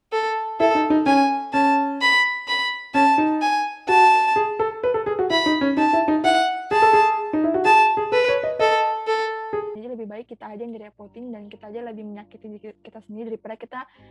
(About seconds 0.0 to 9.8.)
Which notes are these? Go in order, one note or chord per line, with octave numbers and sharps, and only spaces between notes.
A4
E4 A4
D#4
D#4
C#4 G#5
C#4 A5
B5
B5
C#4 A5
D#4
G#5
F#4 A5
G#4
A4
B4
A4
G#4
F#4
E4 B5
D#4
C#4
D#4 A5
E4
D#4
E4 F#5
G#4 A5
A4
G#4
D#4
E4
F#4
G#4 A5
G#4
A4 B4
C#5
D#5
A4 D#5
A4
G#4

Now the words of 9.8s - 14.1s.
Jadi lebih baik kita aja yang direpotin dan kita aja lebih menyakiti kita sendiri daripada kita